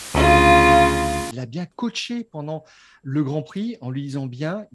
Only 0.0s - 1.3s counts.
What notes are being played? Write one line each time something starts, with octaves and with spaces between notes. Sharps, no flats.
D2 C#3 F4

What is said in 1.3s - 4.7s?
l'a bien coaché pendant le Grand Prix en lui disant bien